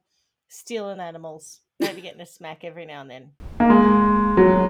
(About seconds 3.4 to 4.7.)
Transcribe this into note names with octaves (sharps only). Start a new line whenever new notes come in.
A#3
G#3
F#3